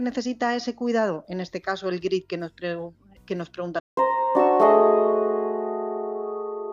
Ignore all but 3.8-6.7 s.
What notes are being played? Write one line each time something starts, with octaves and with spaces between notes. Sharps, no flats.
C5 A#5
D4 F#4 C#6 E6
A3 F#4 G#4 D#5